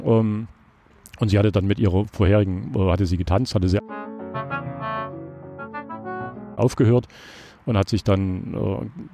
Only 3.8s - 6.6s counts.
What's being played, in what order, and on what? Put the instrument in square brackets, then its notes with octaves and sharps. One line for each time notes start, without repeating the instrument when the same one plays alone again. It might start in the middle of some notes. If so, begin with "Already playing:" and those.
Already playing: [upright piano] A3
[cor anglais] G#3 [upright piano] C#4
[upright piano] A3
F#2
[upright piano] C#3 [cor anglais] A3
[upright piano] E2 [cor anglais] C#4
[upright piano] C#3
[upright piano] C#3 [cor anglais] A3
[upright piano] F#2
E3
E3
F#2
[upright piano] A3 [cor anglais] C#4
[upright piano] C#4 [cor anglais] D4
[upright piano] A2 [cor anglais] E4
[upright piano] F#3 [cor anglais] F#4
[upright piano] B1
G#3